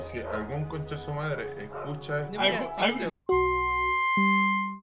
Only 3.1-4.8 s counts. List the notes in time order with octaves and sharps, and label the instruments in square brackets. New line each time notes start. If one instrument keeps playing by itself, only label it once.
[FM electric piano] B1 F#4 [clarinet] C6
[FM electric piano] G3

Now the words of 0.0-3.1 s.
si algún concha su madre escucha esto,